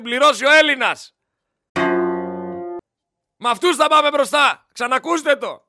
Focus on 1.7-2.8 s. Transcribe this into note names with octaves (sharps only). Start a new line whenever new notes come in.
F#2 F3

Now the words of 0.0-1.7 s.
πληρώσει ο Έλληνας.